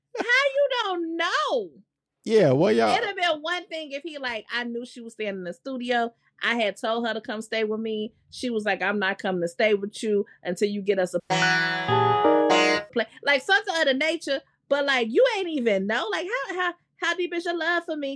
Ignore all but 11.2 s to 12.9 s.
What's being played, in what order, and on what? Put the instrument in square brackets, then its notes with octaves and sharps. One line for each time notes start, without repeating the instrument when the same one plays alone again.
[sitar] E3 F#3
[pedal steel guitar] F#6
[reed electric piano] A#2 G4 A5 [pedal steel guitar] G#4
[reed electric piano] D#4 A#4 D5
[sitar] F#3 G#3 F4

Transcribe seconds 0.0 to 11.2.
How you don't know? Yeah, well, y'all. It'd have been one thing if he like I knew she was staying in the studio. I had told her to come stay with me. She was like, I'm not coming to stay with you until you get us a